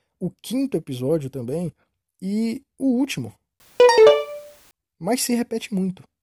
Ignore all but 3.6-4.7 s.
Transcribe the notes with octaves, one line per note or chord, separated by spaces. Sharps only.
B4
A#5
A4
D5